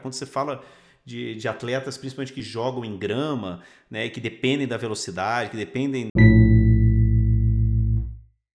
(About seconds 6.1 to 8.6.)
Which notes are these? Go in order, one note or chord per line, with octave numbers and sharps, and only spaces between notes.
A#1 A2 B6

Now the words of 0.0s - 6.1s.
Quando você fala de, de atletas, principalmente que jogam em grama, né, que dependem da velocidade, que dependem